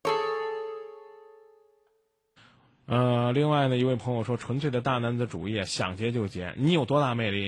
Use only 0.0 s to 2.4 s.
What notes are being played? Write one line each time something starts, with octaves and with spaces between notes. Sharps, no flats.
G#4 A4 C#5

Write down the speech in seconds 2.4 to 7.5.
呃，另外呢，一位朋友说纯粹的大男子主义，想结就结，你有多大魅力？